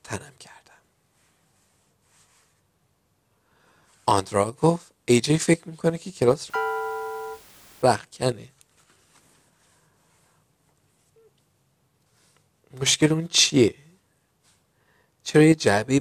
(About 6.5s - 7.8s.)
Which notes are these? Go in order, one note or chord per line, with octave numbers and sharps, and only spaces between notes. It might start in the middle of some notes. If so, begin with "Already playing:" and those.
A4 G5 B5 F6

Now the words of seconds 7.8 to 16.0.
رخکنه. مشکل اون چیه؟ چرا یه جعبه